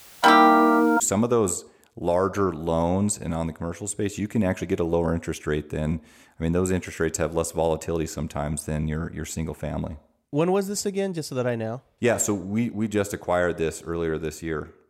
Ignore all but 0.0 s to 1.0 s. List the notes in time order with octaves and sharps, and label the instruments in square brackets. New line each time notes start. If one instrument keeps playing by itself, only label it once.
[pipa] G3 E4 G4 [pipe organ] A#3 D#4 A#4